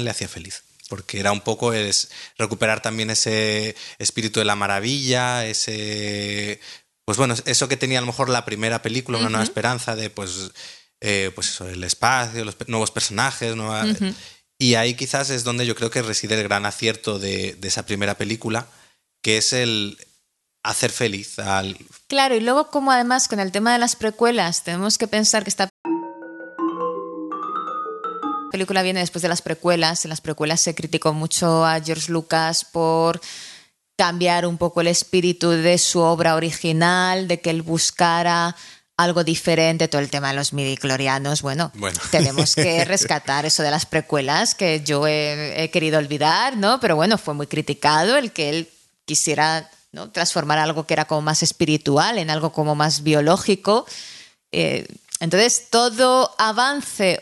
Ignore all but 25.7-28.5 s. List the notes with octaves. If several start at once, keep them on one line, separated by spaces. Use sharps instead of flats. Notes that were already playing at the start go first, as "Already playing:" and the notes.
E4 A#5
C#5
C5
C5
E4 C6
C#6
B4 C6
G4
D#4
F#4 D6
D#6
F#4
E6
C5 D#6
A4
A#4 E6
D4 D#6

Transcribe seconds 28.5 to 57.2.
película viene después de las precuelas. En las precuelas se criticó mucho a George Lucas por cambiar un poco el espíritu de su obra original, de que él buscara algo diferente, todo el tema de los midiclorianos, bueno, Bueno. tenemos que rescatar eso de las precuelas que yo he, he querido olvidar, ¿no? Pero bueno, fue muy criticado el que él quisiera ¿no? transformar algo que era como más espiritual en algo como más biológico. Eh, entonces, todo avance